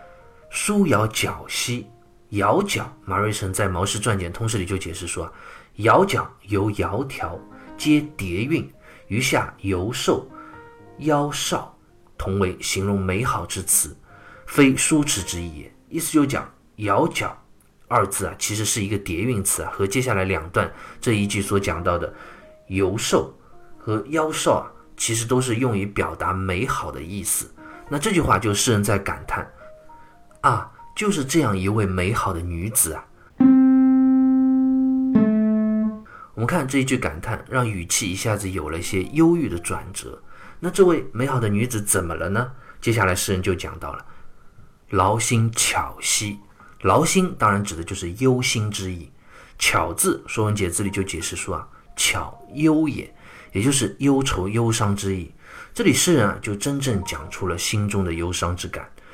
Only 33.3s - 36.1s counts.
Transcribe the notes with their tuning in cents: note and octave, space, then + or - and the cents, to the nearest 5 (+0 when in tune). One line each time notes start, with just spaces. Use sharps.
C4 +5
A3 -25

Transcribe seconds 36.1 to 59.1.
我们看这一句感叹，让语气一下子有了一些忧郁的转折。那这位美好的女子怎么了呢？接下来诗人就讲到了“劳心巧兮”，劳心当然指的就是忧心之意。巧字，《说文解字》里就解释说啊，巧忧也，也就是忧愁、忧伤之意。这里诗人啊，就真正讲出了心中的忧伤之感。